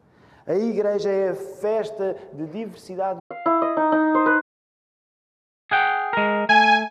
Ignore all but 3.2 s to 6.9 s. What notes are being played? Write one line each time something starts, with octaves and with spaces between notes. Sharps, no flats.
F5
E4
D#5
D#4
D#4
C5
B4
G#4 F#5 G5
G#3 A#4
A3 G#5